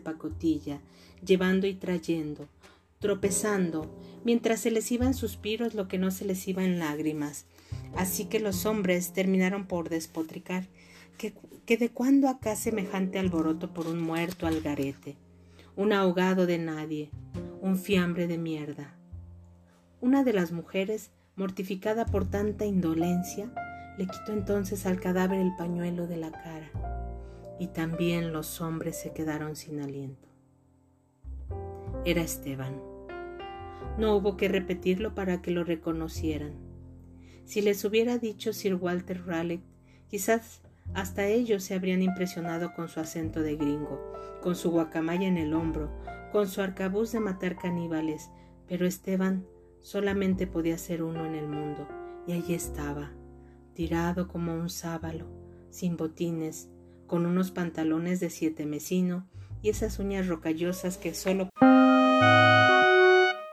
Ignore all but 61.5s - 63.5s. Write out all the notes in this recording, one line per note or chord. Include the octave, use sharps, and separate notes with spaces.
C4 D#5 F6
A2 F#5
F#4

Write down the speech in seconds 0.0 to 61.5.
pacotilla, llevando y trayendo, tropezando, mientras se les iba en suspiros lo que no se les iba en lágrimas. Así que los hombres terminaron por despotricar que, que de cuándo acá semejante alboroto por un muerto al garete, un ahogado de nadie, un fiambre de mierda. Una de las mujeres, mortificada por tanta indolencia, le quitó entonces al cadáver el pañuelo de la cara, y también los hombres se quedaron sin aliento. Era Esteban. No hubo que repetirlo para que lo reconocieran. Si les hubiera dicho Sir Walter Raleigh, quizás hasta ellos se habrían impresionado con su acento de gringo, con su guacamaya en el hombro, con su arcabuz de matar caníbales, pero Esteban Solamente podía ser uno en el mundo, y allí estaba, tirado como un sábalo, sin botines, con unos pantalones de siete mesino y esas uñas rocallosas que solo